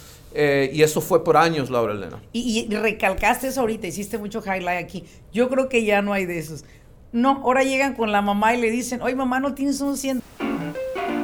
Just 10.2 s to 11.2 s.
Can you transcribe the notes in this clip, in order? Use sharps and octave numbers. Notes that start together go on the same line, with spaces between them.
A3 A#3 C#4 D4 F4 G4
D3 E3
C5
F#4 G4 D#5 F5
A#3 B3 D4 F4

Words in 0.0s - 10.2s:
Eh, y eso fue por años, Laura Elena. Y, y, recalcaste eso ahorita, hiciste mucho highlight aquí. Yo creo que ya no hay de esos No, ahora llegan con la mamá y le dicen, oye mamá, ¿no tienes unos 100